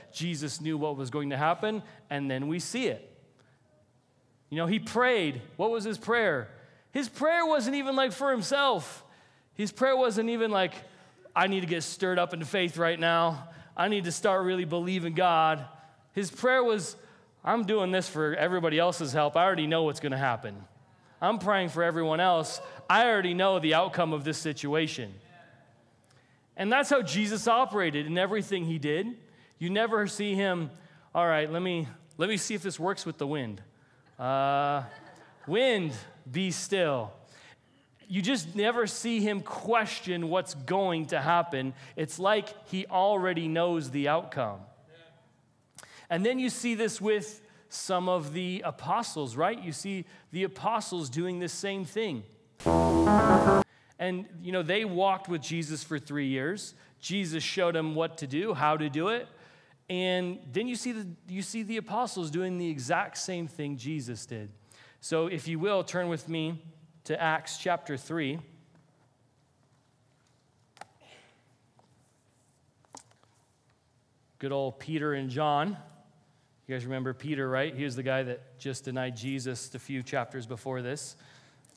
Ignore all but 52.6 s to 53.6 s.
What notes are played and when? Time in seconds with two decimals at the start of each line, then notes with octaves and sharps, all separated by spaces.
52.66 E2
52.93 E2
53.07 G#3
53.18 C#3 A3
53.30 F#3 G#3
53.46 E3 G3 A3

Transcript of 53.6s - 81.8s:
And, you know, they walked with Jesus for three years. Jesus showed them what to do, how to do it. And then you see the, you see the apostles doing the exact same thing Jesus did. So, if you will, turn with me to Acts chapter 3. Good old Peter and John. You guys remember Peter, right? He was the guy that just denied Jesus a few chapters before this.